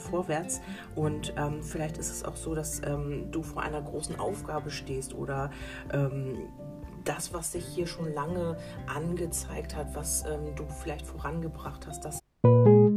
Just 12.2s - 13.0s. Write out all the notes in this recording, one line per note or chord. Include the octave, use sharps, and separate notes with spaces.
A#2 B4
G#3 G#4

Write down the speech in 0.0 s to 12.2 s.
vorwärts. Und ähm, vielleicht ist es auch so, dass ähm, du vor einer großen Aufgabe stehst oder ähm, das, was sich hier schon lange angezeigt hat, was ähm, du vielleicht vorangebracht hast, dass